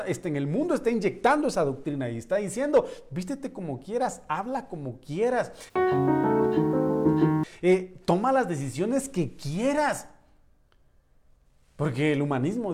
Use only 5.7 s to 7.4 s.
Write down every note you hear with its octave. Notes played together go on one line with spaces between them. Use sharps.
F#4
C#3
D#4
A3
F#4
D#3
C4
A3
D#3
D#3